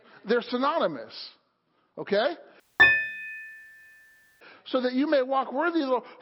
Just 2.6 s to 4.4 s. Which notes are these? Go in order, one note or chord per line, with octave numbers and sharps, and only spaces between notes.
A6 D#7